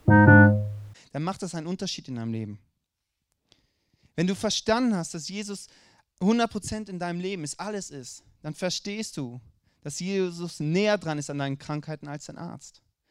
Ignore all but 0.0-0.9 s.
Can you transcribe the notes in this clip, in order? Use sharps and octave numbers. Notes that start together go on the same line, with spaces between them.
G#2 D#4
G#2 D4